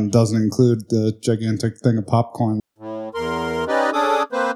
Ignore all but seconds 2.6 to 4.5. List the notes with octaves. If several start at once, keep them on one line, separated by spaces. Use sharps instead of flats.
A2
E2 A#4 C6
C#4 D#4 G4 B4 D5 D#5
C#4 D4 G#4 A4 D6 D#6
A#3 C4 B4 C5